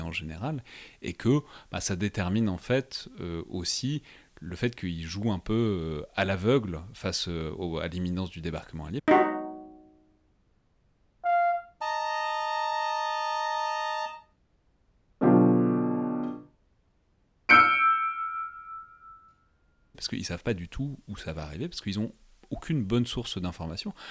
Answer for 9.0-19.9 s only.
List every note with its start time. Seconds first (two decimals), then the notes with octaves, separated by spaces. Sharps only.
9.08 D#4 F#4
11.24 F5
11.81 D#5 A5 A#5
15.21 B2 D3 F#3 F4 G4
17.49 E6 F6 G6 C#7 D7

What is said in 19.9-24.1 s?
parce qu'ils savent pas du tout où ça va arriver, parce qu'ils ont aucune bonne source d'information,